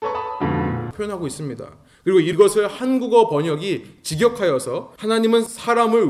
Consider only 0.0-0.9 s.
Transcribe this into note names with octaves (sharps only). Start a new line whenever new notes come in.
A4 B4 C#5 A#5 C#6
A5 B5 D#6
F2 G#2 B2 D3
A#2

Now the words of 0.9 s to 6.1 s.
표현하고 있습니다. 그리고 이것을 한국어 번역이 직역하여서 하나님은 사람을